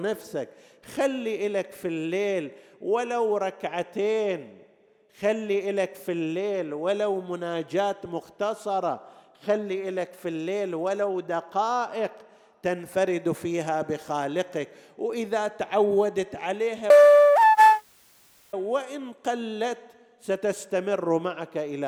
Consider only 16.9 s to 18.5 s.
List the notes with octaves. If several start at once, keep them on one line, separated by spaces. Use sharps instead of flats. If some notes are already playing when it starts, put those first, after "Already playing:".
Already playing: D5
A#5
A5
A5